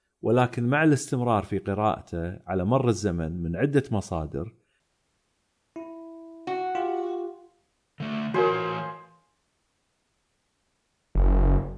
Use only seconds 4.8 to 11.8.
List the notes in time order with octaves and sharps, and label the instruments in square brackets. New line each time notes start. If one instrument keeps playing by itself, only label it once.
[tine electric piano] E4
[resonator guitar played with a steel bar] F#4
[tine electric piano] F4 G4
[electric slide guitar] D3 A3
[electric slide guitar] E3 C#5 [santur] F4 G#4 C5 [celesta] F#4 A#4
[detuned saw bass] F#1